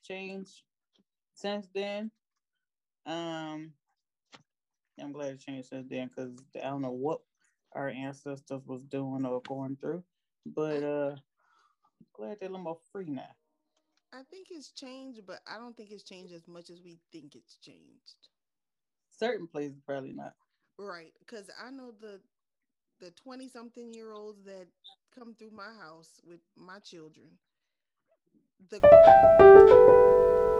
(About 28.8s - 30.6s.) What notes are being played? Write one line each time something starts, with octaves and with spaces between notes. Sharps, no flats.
D5
E5
G5
E5
G4
A4
B4
B4